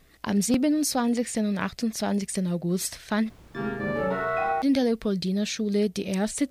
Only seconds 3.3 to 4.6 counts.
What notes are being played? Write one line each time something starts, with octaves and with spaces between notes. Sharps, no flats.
C3 G#3 A#3 A6
D#2 G#2 D5
F#3 C#4 A4
F#4 A#4 E5
G5 D#7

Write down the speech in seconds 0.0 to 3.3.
Am 27. und 28. August fand